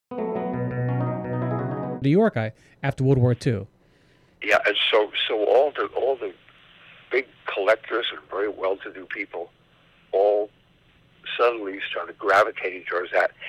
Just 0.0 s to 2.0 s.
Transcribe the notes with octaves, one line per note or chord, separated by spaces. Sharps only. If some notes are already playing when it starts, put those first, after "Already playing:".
B3
F#3 A3
F#3 B3
B2
B2
F#3 C#4
D#4
F#3
B2
D#4
F#3 E4
G#4
C#3 F#4
D#4
F#3
B3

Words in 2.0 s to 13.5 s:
New York I, after World War II. Yeah, and so so all the all the big collectors and very well-to-do people all suddenly started gravitating towards that